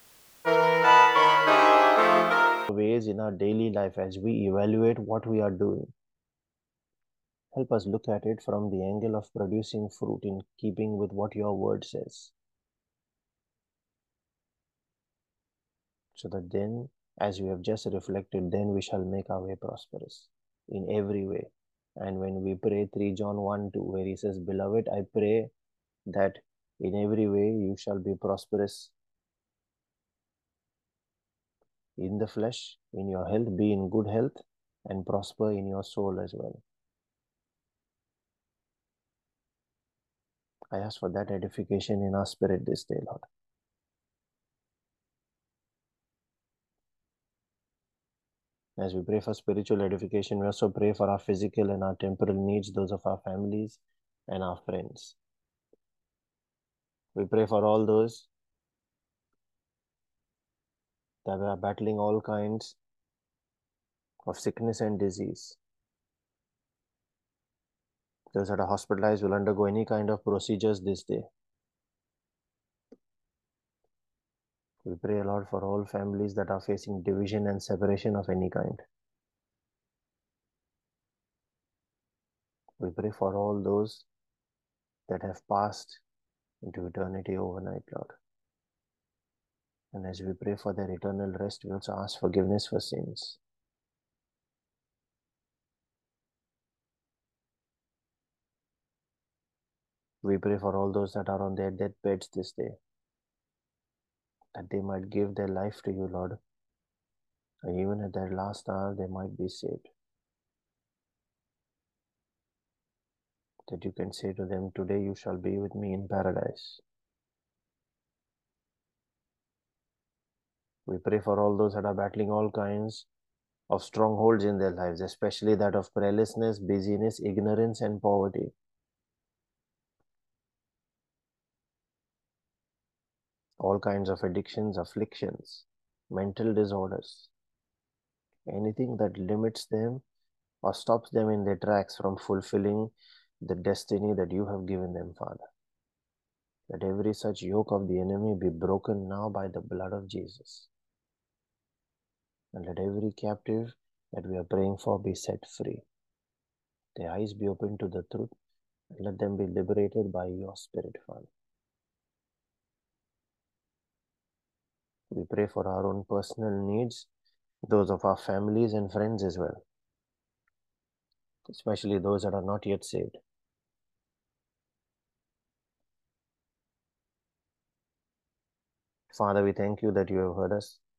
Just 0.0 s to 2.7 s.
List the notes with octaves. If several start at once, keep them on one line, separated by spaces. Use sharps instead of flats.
E3 A#4
D#5 F#5 A5 B5
D#3 A#4 C#5 B5
D4 D#4 G4 G#4 C5 E5
F3 A3 E5
A#4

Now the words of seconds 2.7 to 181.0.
ways in our daily life, as we evaluate what we are doing, help us look at it from the angle of producing fruit in keeping with what your word says. So that then, as we have just reflected, then we shall make our way prosperous in every way. And when we pray 3 John 1 2, where he says, Beloved, I pray that in every way you shall be prosperous in the flesh, in your health, be in good health, and prosper in your soul as well. I ask for that edification in our spirit this day, Lord. As we pray for spiritual edification, we also pray for our physical and our temporal needs, those of our families and our friends. We pray for all those that are battling all kinds of sickness and disease. Those that are hospitalized will undergo any kind of procedures this day. We pray, Lord, for all families that are facing division and separation of any kind. We pray for all those that have passed into eternity overnight, Lord. And as we pray for their eternal rest, we also ask forgiveness for sins. We pray for all those that are on their deathbeds this day, that they might give their life to you, Lord. And even at their last hour, they might be saved. That you can say to them, Today you shall be with me in paradise. We pray for all those that are battling all kinds of strongholds in their lives, especially that of prayerlessness, busyness, ignorance, and poverty. All kinds of addictions, afflictions, mental disorders, anything that limits them or stops them in their tracks from fulfilling the destiny that you have given them, Father. Let every such yoke of the enemy be broken now by the blood of Jesus. And let every captive that we are praying for be set free. Their eyes be opened to the truth, and let them be liberated by your Spirit, Father. We pray for our own personal needs, those of our families and friends as well, especially those that are not yet saved. Father, we thank you that you have heard us,